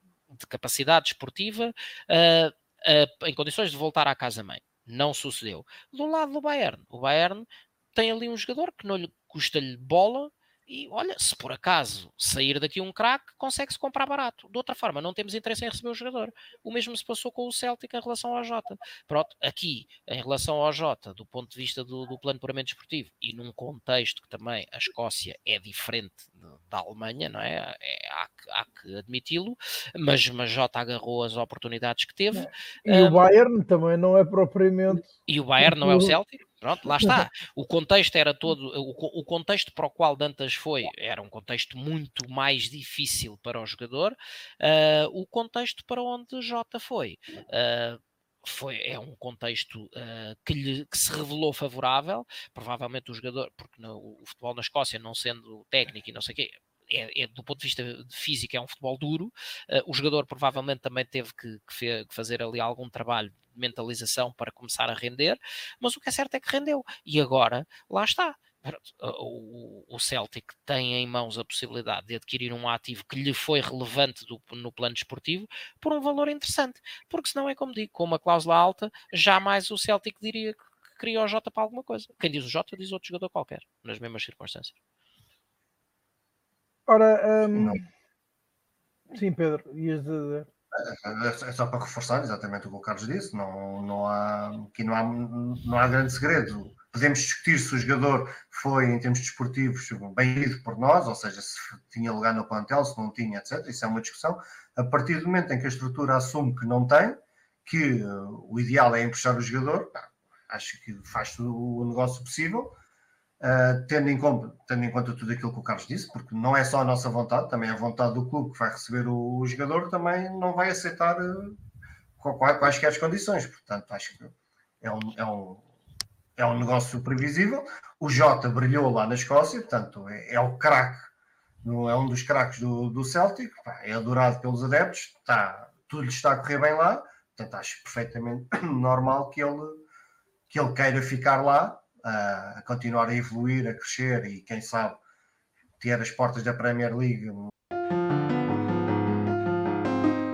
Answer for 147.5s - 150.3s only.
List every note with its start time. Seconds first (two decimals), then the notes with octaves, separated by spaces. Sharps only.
147.71 F4
147.90 F3
148.10 D3
148.29 B3
148.48 G#2
148.68 F3
148.88 G#2
149.07 G#3
149.27 F4
149.46 F3
149.65 G#2
149.85 C4
150.04 D#4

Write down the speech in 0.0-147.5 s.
de capacidade esportiva, uh, uh, em condições de voltar à casa-mãe. Não sucedeu. Do lado do Bayern, o Bayern tem ali um jogador que não lhe custa-lhe bola, e olha, se por acaso sair daqui um craque, consegue-se comprar barato. De outra forma, não temos interesse em receber o jogador. O mesmo se passou com o Celtic em relação ao Jota. Pronto, aqui, em relação ao Jota, do ponto de vista do, do plano puramente esportivo, e num contexto que também a Escócia é diferente da Alemanha, não é? é há, há, que admiti-lo, mas, mas Jota agarrou as oportunidades que teve. E um, o Bayern também não é propriamente. E o Bayern não é o Celtic? Pronto, lá está. O contexto era todo, o, o, contexto para o qual Dantas foi era um contexto muito mais difícil para o jogador. Uh, o contexto para onde Jota foi. Uh, foi, é um contexto uh, que, lhe, que se revelou favorável, provavelmente o jogador, porque no, o futebol na Escócia, não sendo técnico e não sei o quê, é, é, do ponto de vista físico é um futebol duro. Uh, o jogador provavelmente também teve que, que, fe, que, fazer ali algum trabalho mentalização para começar a render, mas o que é certo é que rendeu. E agora, lá está. O, Celtic tem em mãos a possibilidade de adquirir um ativo que lhe foi relevante do, no plano desportivo por um valor interessante, porque senão é como digo, com uma cláusula alta, jamais o Celtic diria que queria o Jota para alguma coisa. Quem diz o Jota diz outro jogador qualquer, nas mesmas circunstâncias. Ora, um... sim, Pedro, ias dizer. É, é só para reforçar exatamente o que o Carlos disse, não, não há, aqui não há, não há grande segredo. Podemos discutir se o jogador foi, em termos desportivos, bem ido por nós, ou seja, se tinha lugar no plantel, se não tinha, etc. Isso é uma discussão. A partir do momento em que a estrutura assume que não tem, que uh, o ideal é emprestar o jogador, acho que faz o negócio possível Uh, tendo, em conta, tendo em conta tudo aquilo que o Carlos disse, porque não é só a nossa vontade, também a vontade do clube que vai receber o, o jogador, também não vai aceitar uh, quaisquer condições. Portanto, acho que é um, é, um, é um negócio previsível. O Jota brilhou lá na Escócia, portanto, é, é o craque, é um dos craques do, do Celtic, pá, é adorado pelos adeptos, está, tudo lhe está a correr bem lá, portanto, acho perfeitamente normal que ele, que ele queira ficar lá a, continuar a evoluir, a crescer e quem sabe ter as portas da Premier League